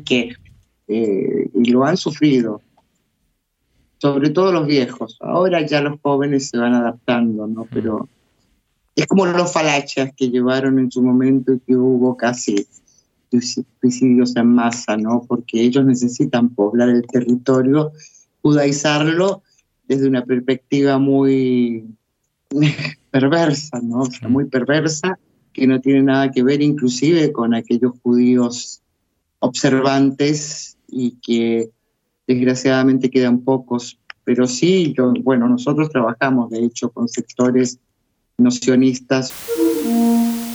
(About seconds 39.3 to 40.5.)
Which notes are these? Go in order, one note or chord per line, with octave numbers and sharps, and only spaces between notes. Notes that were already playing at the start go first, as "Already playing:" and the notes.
A#4
E4
A#4
D4
A#3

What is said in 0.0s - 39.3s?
que, eh, y lo han sufrido, sobre todo los viejos, ahora ya los jóvenes se van adaptando, ¿no? Pero es como los falachas que llevaron en su momento y que hubo casi suicidios en masa, ¿no? Porque ellos necesitan poblar el territorio, judaizarlo desde una perspectiva muy perversa, ¿no? O sea, muy perversa, que no tiene nada que ver inclusive con aquellos judíos observantes y que desgraciadamente quedan pocos. Pero sí, yo, bueno, nosotros trabajamos de hecho con sectores nocionistas